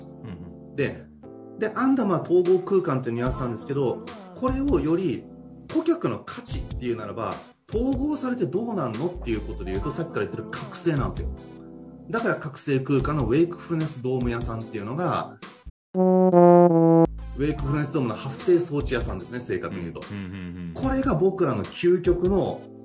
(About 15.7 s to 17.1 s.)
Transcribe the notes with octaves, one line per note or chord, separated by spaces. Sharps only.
F#3
F3
E3